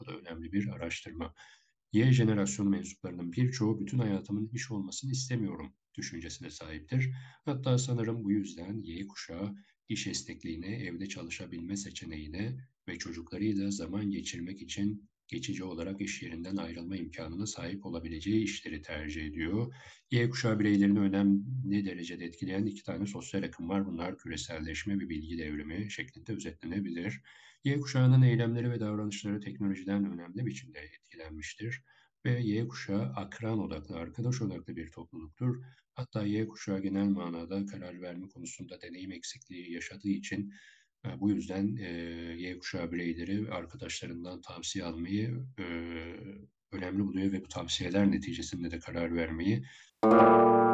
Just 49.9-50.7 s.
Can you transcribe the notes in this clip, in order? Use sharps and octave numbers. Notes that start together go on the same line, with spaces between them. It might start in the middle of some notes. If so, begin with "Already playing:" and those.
A2
A#2
G3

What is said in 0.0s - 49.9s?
Bu da önemli bir araştırma. Y jenerasyonu mensuplarının birçoğu bütün hayatımın iş olmasını istemiyorum düşüncesine sahiptir. Hatta sanırım bu yüzden Y kuşağı iş esnekliğine, evde çalışabilme seçeneğine ve çocuklarıyla zaman geçirmek için geçici olarak iş yerinden ayrılma imkanına sahip olabileceği işleri tercih ediyor. Y kuşağı bireylerini önemli derecede etkileyen iki tane sosyal akım var. Bunlar küreselleşme ve bilgi devrimi şeklinde özetlenebilir. Y kuşağının eylemleri ve davranışları teknolojiden önemli biçimde etkilenmiştir ve Y kuşağı akran odaklı, arkadaş odaklı bir topluluktur. Hatta Y kuşağı genel manada karar verme konusunda deneyim eksikliği yaşadığı için bu yüzden e, Y kuşağı bireyleri arkadaşlarından tavsiye almayı e, önemli buluyor ve bu tavsiyeler neticesinde de karar vermeyi